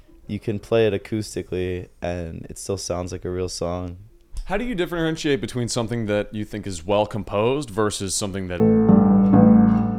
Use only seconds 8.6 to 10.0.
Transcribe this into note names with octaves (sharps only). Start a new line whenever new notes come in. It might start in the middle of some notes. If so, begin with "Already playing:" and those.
Already playing: A1 A4
G2
A1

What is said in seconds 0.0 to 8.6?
you can play it acoustically and it still sounds like a real song. How do you differentiate between something that you think is well composed versus something that